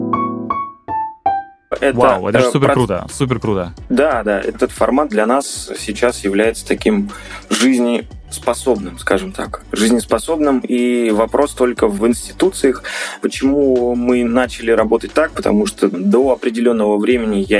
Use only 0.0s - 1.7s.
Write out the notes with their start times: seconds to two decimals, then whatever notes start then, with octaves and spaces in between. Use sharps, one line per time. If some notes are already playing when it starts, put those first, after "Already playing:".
Already playing: A2 F#3 B3
0.13 C#6
0.50 C#6
0.88 A5
1.26 G5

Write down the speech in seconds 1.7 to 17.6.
это... Вау, это же супер круто, супер круто. Да, да, этот формат для нас сейчас является таким жизни способным, скажем так, жизнеспособным. И вопрос только в институциях. Почему мы начали работать так? Потому что до определенного времени я